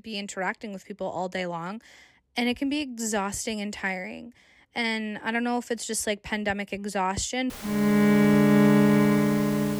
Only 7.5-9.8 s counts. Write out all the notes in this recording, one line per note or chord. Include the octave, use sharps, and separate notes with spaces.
D3 G#3